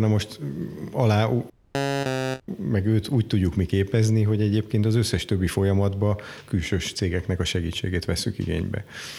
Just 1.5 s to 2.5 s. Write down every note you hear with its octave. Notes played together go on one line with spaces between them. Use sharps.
C#3
C3